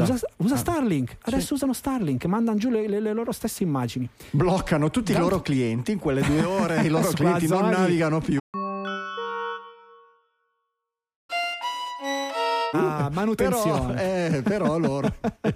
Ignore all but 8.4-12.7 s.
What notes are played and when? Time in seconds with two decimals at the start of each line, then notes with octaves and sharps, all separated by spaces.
8.54 G3 C#6
8.85 E6 F#6
9.17 A#4
11.30 F5
11.62 B5
12.00 C#4 B6
12.32 A#4 E5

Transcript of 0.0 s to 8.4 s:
Usa, usa ah. Starlink. Adesso sì. usano Starlink, mandano giù le, le, le, loro stesse immagini. Bloccano tutti da... i loro clienti in quelle due ore. I loro clienti non navigano più.